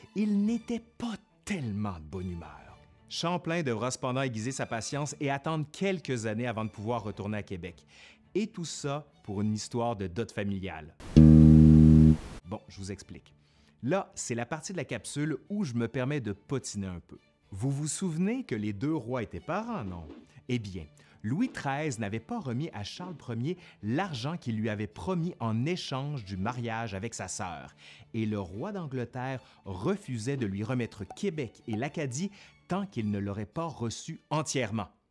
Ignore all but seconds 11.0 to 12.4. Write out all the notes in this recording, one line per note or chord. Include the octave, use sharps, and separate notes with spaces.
D#2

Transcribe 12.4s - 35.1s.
Bon, je vous explique. Là, c'est la partie de la capsule où je me permets de potiner un peu. Vous vous souvenez que les deux rois étaient parents, non? Eh bien, Louis XIII n'avait pas remis à Charles Ier l'argent qu'il lui avait promis en échange du mariage avec sa sœur, et le roi d'Angleterre refusait de lui remettre Québec et l'Acadie tant qu'il ne l'aurait pas reçu entièrement.